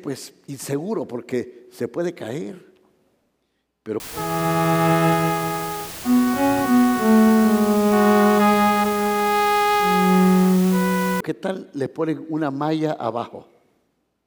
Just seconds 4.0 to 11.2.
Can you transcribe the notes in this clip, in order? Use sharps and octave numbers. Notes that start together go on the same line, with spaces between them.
E3 G#4
B3 F#4
C#4
B3
A3
G#3
F#4
G#4
G#4
F#3
B4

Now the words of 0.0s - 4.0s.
pues inseguro porque se puede caer. Pero